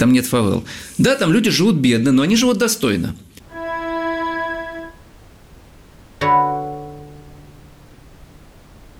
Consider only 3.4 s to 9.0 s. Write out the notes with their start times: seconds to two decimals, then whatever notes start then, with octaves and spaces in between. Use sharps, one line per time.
3.55 E4 G#6
6.21 D3 F#4 B4 C#5